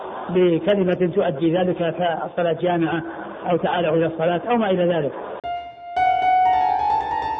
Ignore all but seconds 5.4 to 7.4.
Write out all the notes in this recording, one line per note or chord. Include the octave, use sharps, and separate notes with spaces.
F5
F#5
F5
F#5
A#5
A5
G#5
G5
G#5
A5
A5
A#5
A5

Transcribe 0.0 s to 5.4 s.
بكلمة تؤدي ذلك كالصلاة جامعة أو تعالوا إلى الصلاة أو ما إلى ذلك.